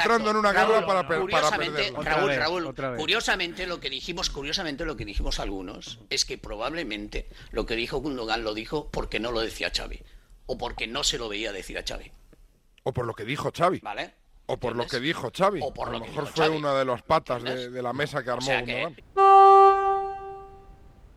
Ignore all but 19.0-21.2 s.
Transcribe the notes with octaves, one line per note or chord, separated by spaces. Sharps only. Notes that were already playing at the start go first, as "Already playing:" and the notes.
G4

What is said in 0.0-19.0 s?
entrando en una Raúl, guerra para, per- para perderla. Raúl, Raúl, curiosamente lo que dijimos, curiosamente lo que dijimos algunos es que probablemente lo que dijo Gundogan lo dijo porque no lo decía Xavi o porque no se lo veía decir a Xavi, O por lo que dijo Xavi. ¿vale? O por lo que dijo Xavi. O por a lo mejor fue Xavi. una de las patas de, la mesa que O armó sea que- Gundogan.